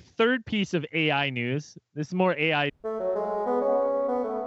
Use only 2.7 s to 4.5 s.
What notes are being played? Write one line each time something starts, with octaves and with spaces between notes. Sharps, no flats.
A3
F#3
G#3
B3
C#4
B3
A3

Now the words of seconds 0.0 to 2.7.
third piece of AI news, this is more AI